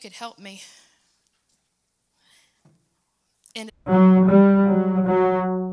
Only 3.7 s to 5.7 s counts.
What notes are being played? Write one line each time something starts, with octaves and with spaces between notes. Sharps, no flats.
F#3
G3
F#3
F#3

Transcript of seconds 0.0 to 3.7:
could help me end